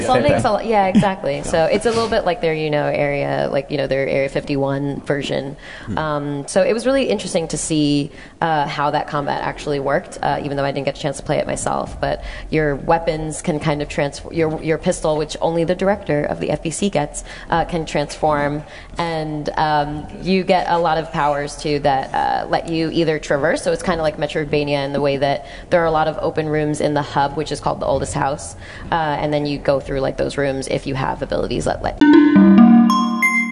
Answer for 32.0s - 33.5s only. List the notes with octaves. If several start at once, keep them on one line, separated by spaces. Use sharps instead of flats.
D4
E4
G3
A#3
C6
C7